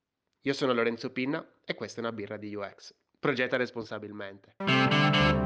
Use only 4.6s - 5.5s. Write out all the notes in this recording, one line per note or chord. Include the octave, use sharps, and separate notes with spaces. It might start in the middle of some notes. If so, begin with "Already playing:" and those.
Already playing: G3
C3 A3
C3
D3
C4
D3
D2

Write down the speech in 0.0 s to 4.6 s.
Io sono Lorenzo Pinna e questa è una birra di UX. Progetta responsabilmente.